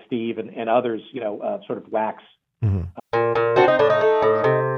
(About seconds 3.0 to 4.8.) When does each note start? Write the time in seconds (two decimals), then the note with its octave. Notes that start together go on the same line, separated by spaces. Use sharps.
3.13 A#2
3.35 A#2
3.56 C4 D4 F#4
3.68 D#4
3.79 A2 D4
3.90 D#4
4.01 A3
4.22 A2
4.44 C3